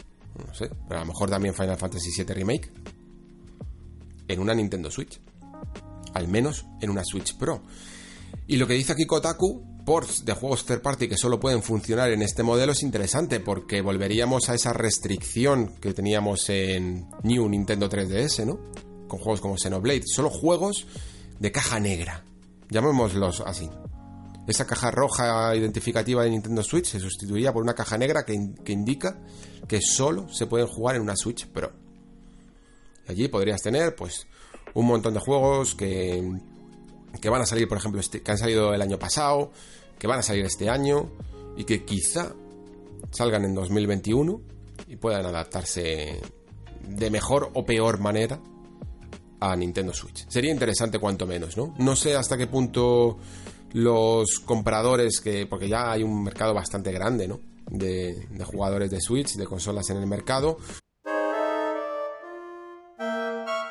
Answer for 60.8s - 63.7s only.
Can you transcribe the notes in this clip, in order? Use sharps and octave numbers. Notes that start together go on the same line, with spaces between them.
D#4 G#4 C5 C#5
D#4 A4 E5
D5
F4
A#3 E5 G5
E5 C#6 F6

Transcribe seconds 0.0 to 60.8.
no sé, a lo mejor también Final Fantasy VII Remake. En una Nintendo Switch. Al menos en una Switch Pro. Y lo que dice aquí Kotaku ports de juegos third party que solo pueden funcionar en este modelo es interesante porque volveríamos a esa restricción que teníamos en New Nintendo 3DS, ¿no? Con juegos como Xenoblade, solo juegos de caja negra, llamémoslos así. Esa caja roja identificativa de Nintendo Switch se sustituiría por una caja negra que, que indica que solo se pueden jugar en una Switch Pro. Allí podrías tener, pues, un montón de juegos que, que van a salir, por ejemplo, este, que han salido el año pasado, que van a salir este año y que quizá salgan en 2021 y puedan adaptarse de mejor o peor manera a Nintendo Switch. Sería interesante cuanto menos, ¿no? No sé hasta qué punto los compradores que porque ya hay un mercado bastante grande, ¿no? De, de jugadores de Switch, de consolas en el mercado,